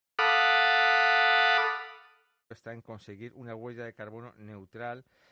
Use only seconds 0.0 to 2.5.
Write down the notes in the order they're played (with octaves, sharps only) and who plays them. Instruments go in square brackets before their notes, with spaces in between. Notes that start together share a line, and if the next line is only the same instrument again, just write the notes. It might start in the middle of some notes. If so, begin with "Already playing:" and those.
[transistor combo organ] A4 F5 F#5 B5 D6 D#6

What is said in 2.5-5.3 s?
está en conseguir una huella de carbono neutral